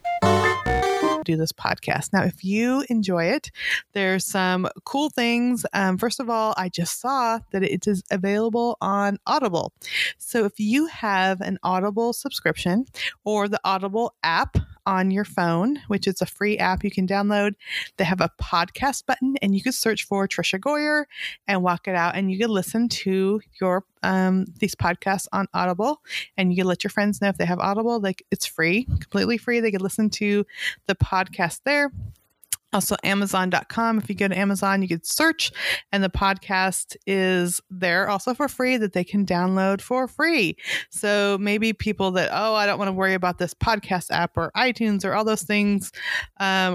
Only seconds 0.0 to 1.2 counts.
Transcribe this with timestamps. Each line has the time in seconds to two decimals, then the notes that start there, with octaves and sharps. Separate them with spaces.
0.05 F5
0.22 G2 F#4 A4 C6
0.42 D#6 A6 C7
0.66 B1 A#4 F#5
0.82 G4
1.02 D#4 C6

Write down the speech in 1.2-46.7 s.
do this podcast. Now, if you enjoy it, there's some cool things. Um, first of all, I just saw that it is available on Audible. So if you have an Audible subscription or the Audible app, on your phone, which is a free app you can download. They have a podcast button, and you can search for Tricia Goyer and walk it out, and you can listen to your um, these podcasts on Audible, and you can let your friends know if they have Audible. Like it's free, completely free. They can listen to the podcast there also amazon.com if you go to amazon you can search and the podcast is there also for free that they can download for free. So maybe people that oh i don't want to worry about this podcast app or itunes or all those things um,